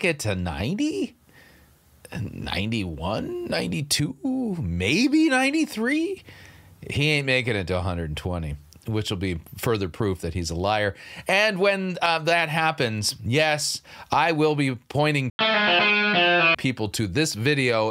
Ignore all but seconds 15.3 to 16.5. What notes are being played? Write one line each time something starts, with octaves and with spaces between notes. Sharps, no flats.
A3
G#3
F3
G#3
F3
E3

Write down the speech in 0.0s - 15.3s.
it to 90, 91, 92, maybe 93. He ain't making it to 120 which will be further proof that he's a liar. And when uh, that happens, yes, I will be pointing